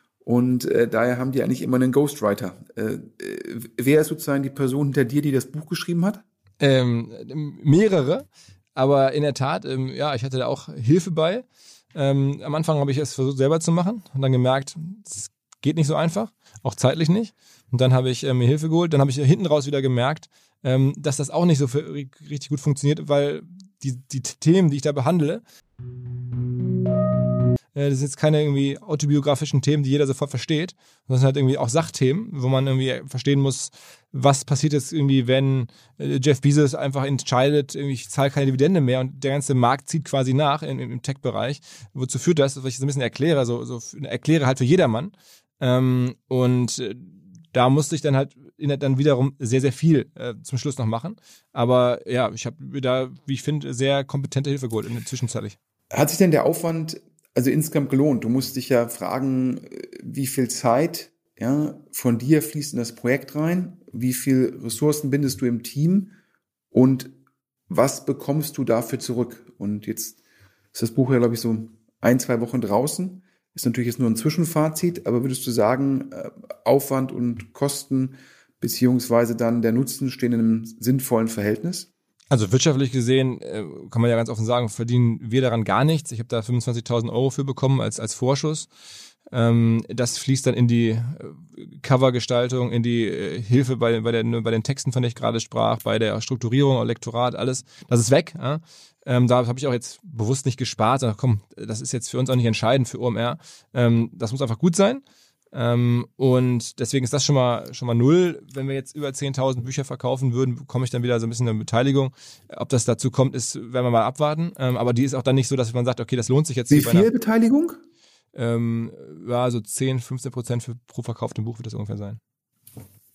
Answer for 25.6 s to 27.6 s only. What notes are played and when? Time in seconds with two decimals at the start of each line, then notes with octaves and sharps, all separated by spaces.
25.79 B2
26.06 B2
26.33 B2
26.59 F#3
26.86 F#3 D#5
27.13 B2
27.40 B2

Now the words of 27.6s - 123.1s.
äh, das sind jetzt keine irgendwie autobiografischen Themen, die jeder sofort versteht, sondern sind halt irgendwie auch Sachthemen, wo man irgendwie verstehen muss, was passiert jetzt irgendwie, wenn äh, Jeff Bezos einfach entscheidet, ich zahle keine Dividende mehr und der ganze Markt zieht quasi nach in, im Tech-Bereich. Wozu führt das? Was ich so ein bisschen erkläre, so, so erkläre halt für jedermann. Ähm, und äh, da musste ich dann halt dann wiederum sehr, sehr viel äh, zum Schluss noch machen. Aber ja, ich habe da, wie ich finde, sehr kompetente Hilfe geholt in der Zwischenzeit. Hat sich denn der Aufwand also insgesamt gelohnt? Du musst dich ja fragen, wie viel Zeit ja, von dir fließt in das Projekt rein, wie viel Ressourcen bindest du im Team und was bekommst du dafür zurück? Und jetzt ist das Buch ja, glaube ich, so ein, zwei Wochen draußen. Ist natürlich jetzt nur ein Zwischenfazit, aber würdest du sagen, äh, Aufwand und Kosten beziehungsweise dann der Nutzen stehen in einem sinnvollen Verhältnis? Also wirtschaftlich gesehen äh, kann man ja ganz offen sagen, verdienen wir daran gar nichts. Ich habe da 25.000 Euro für bekommen als, als Vorschuss. Ähm, das fließt dann in die äh, Covergestaltung, in die äh, Hilfe bei, bei, der, bei den Texten, von denen ich gerade sprach, bei der Strukturierung, Lektorat, alles. Das ist weg. Ähm, da habe ich auch jetzt bewusst nicht gespart. Komm, das ist jetzt für uns auch nicht entscheidend für OMR. Ähm, das muss einfach gut sein. Ähm, und deswegen ist das schon mal schon mal null. Wenn wir jetzt über 10.000 Bücher verkaufen würden, bekomme ich dann wieder so ein bisschen eine Beteiligung. Ob das dazu kommt, ist, werden wir mal abwarten. Ähm, aber die ist auch dann nicht so, dass man sagt, okay, das lohnt sich jetzt. Wie viel Beteiligung? Ähm, ja, so 10, 15 Prozent für, pro verkauftem Buch wird das ungefähr sein.